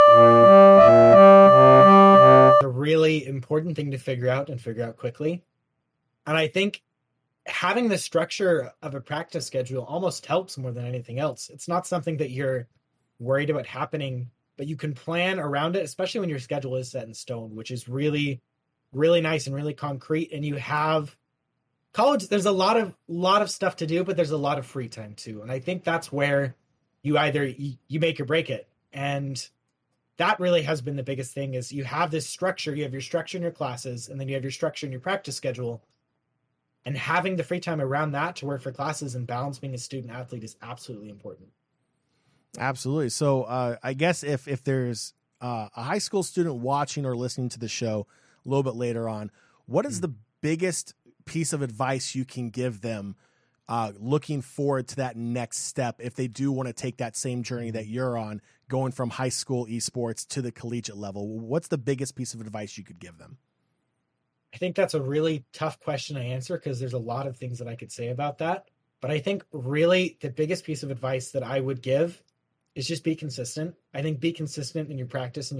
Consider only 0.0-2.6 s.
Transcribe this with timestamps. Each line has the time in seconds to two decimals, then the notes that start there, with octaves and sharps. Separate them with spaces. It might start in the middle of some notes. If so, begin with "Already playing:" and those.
Already playing: D5
0.09 A#2
0.43 G3
0.77 A#2 E5
1.12 G3 D5
1.46 C3
1.80 G3
2.14 C3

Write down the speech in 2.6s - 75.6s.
a really important thing to figure out and figure out quickly. And I think having the structure of a practice schedule almost helps more than anything else. It's not something that you're worried about happening, but you can plan around it, especially when your schedule is set in stone, which is really, really nice and really concrete. And you have college, there's a lot of lot of stuff to do, but there's a lot of free time too. And I think that's where you either you make or break it and that really has been the biggest thing is you have this structure you have your structure in your classes and then you have your structure in your practice schedule and having the free time around that to work for classes and balance being a student athlete is absolutely important absolutely so uh, i guess if if there's uh, a high school student watching or listening to the show a little bit later on what is mm-hmm. the biggest piece of advice you can give them uh, looking forward to that next step if they do want to take that same journey that you're on, going from high school esports to the collegiate level? What's the biggest piece of advice you could give them? I think that's a really tough question to answer because there's a lot of things that I could say about that. But I think really the biggest piece of advice that I would give is just be consistent. I think be consistent in your practice and